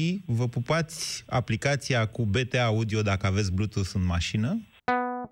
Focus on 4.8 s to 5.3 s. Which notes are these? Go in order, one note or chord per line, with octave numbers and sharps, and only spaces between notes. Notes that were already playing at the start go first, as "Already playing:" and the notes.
B3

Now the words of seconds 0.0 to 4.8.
vă pupați aplicația cu BT Audio dacă aveți Bluetooth în mașină.